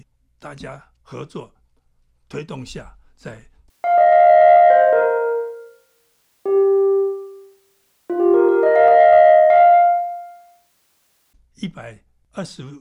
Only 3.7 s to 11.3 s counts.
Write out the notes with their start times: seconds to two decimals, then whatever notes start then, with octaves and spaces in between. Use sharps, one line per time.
3.84 F5
3.98 D#5
4.12 F5
4.27 D#5
4.41 F5
4.56 D#5
4.70 C5
4.93 A#4
6.46 G4
8.10 F4
8.20 G4
8.34 A#4
8.49 A#4
8.63 D#5
8.76 F5
8.88 D#5
9.01 F5
9.13 D#5
9.50 F5